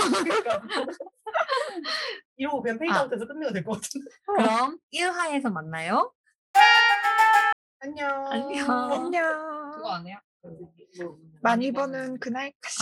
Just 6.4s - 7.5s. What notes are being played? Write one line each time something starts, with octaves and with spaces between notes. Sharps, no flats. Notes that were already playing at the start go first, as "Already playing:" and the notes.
G5
A#4 G#5
A5
G#5
A4 G#5
A5
G#5